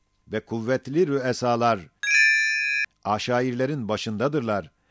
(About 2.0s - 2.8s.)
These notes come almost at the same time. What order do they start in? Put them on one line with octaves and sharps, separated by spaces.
G#6 D7 D#7 A6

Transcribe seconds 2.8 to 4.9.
aşairlerin başındadırlar.